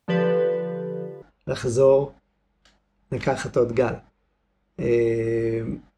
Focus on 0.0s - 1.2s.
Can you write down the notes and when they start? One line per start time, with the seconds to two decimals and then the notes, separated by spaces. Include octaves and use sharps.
0.08 D3 F3 G4 A4 B4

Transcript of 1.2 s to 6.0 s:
לחזור לקחת עוד גל. אה,